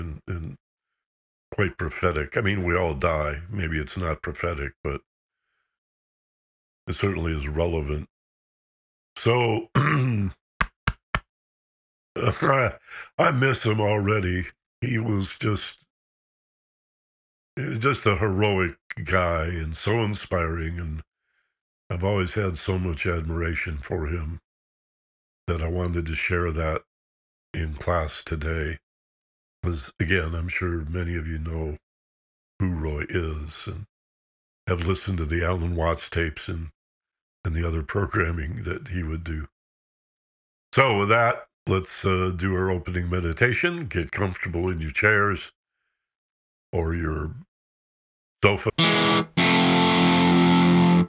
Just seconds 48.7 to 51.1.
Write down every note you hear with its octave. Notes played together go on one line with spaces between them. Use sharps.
E3 G#3
F2 A3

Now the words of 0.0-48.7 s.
and, and quite prophetic. I mean, we all die. Maybe it's not prophetic, but it certainly is relevant. So I miss him already. He was just just a heroic guy and so inspiring and I've always had so much admiration for him that I wanted to share that in class today. Because, again, I'm sure many of you know who Roy is and have listened to the Alan Watts tapes and, and the other programming that he would do. So, with that, let's uh, do our opening meditation. Get comfortable in your chairs or your sofa